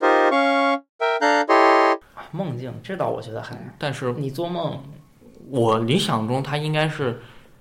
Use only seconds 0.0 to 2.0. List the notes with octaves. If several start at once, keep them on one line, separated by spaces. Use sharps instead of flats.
D#4 F4 G4 A#4 C5 D#5
C#4 F5 C#6
A#4 E5 G5
D4 A4 F5 A#5 F#6 G6
E4 G4 A4 C#5 D#5 C6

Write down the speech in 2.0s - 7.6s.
梦境，这倒我觉得还，但是你做梦，我理想中，它应该是